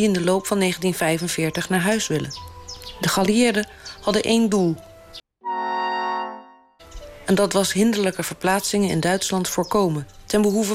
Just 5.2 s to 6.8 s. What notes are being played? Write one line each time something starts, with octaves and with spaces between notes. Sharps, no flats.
A3 C4 F#4 A#5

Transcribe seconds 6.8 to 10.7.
En dat was hinderlijke verplaatsingen in Duitsland voorkomen ten behoeve